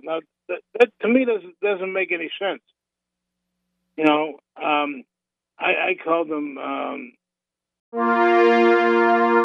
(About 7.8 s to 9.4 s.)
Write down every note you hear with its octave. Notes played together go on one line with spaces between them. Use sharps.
A#3 F4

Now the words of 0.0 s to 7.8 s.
Now, that, that to me doesn't doesn't make any sense. You know, um, I, I called them um,